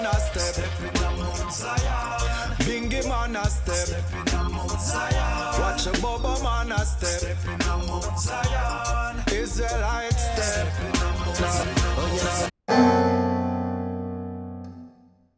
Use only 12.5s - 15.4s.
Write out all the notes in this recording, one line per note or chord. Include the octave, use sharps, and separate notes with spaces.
F#2 B2 A3 C4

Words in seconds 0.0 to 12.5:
a step. In a Mount Zion. Bingy man a step. In a Mount Zion. Watch a Bubba man a step. Step in Mount Zion. Israelite step. Step in a Mount Zion. Oh yes,